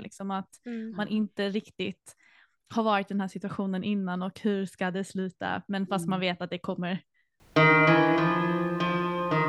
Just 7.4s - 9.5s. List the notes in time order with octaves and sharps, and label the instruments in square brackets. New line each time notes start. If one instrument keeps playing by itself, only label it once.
[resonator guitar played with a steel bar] D#3
E3
F3
F3
D#3